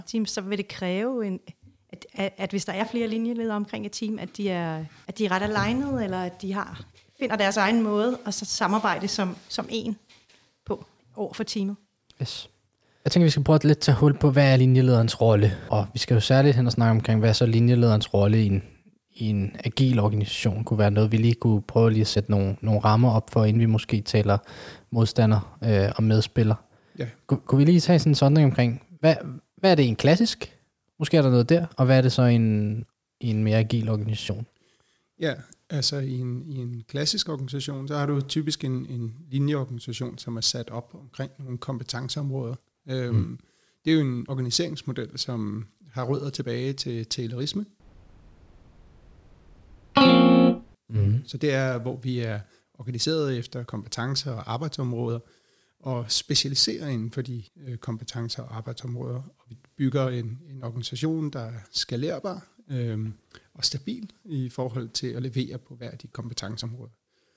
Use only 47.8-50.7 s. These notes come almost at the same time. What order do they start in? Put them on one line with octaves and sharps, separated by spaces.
C#4 C4 F3 A#3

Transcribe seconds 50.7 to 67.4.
Mm. Så det er, hvor vi er organiseret efter kompetencer og arbejdsområder, og specialiserer inden for de øh, kompetencer og arbejdsområder. Og vi bygger en, en organisation, der er skalerbar øh, og stabil i forhold til at levere på hver af de kompetenceområder.